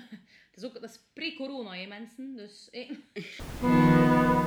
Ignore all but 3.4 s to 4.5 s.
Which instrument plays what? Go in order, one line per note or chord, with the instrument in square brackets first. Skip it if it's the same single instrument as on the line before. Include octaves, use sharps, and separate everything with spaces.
[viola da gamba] D#3 F3 [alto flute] B3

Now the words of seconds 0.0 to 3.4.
het is ook, dat is pre-corona, hè, mensen. Dus,